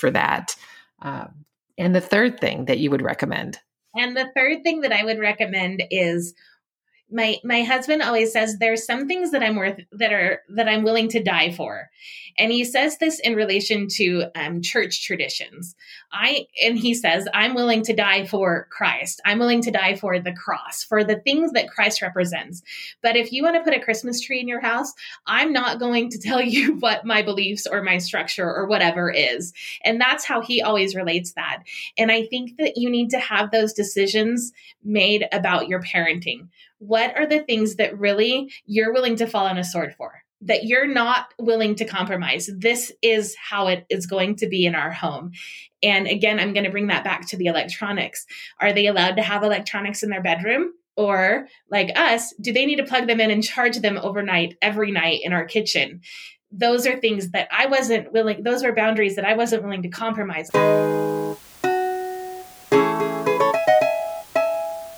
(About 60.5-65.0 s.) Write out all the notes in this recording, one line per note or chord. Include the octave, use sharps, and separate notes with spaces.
D#3 G#3 D#4 G#4 B4
F#4
E3 A3 C#4 E4 G#4
G#4
G#4 B4
A4 C#5
E5 G#5
D#5 F#5
E5 G#5
E5 G#5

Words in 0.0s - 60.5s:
for that. Uh, And the third thing that you would recommend? And the third thing that I would recommend is my my husband always says there's some things that I'm worth that are that I'm willing to die for, and he says this in relation to um, church traditions. I and he says I'm willing to die for Christ. I'm willing to die for the cross for the things that Christ represents. But if you want to put a Christmas tree in your house, I'm not going to tell you what my beliefs or my structure or whatever is. And that's how he always relates that. And I think that you need to have those decisions made about your parenting what are the things that really you're willing to fall on a sword for? That you're not willing to compromise. This is how it is going to be in our home. And again, I'm going to bring that back to the electronics. Are they allowed to have electronics in their bedroom? Or, like us, do they need to plug them in and charge them overnight, every night in our kitchen? Those are things that I wasn't willing, those were boundaries that I wasn't willing to compromise